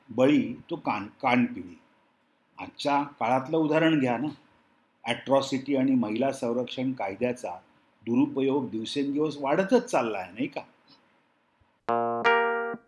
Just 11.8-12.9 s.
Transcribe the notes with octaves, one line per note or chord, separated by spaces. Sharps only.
A#2
A#3 G4 A#4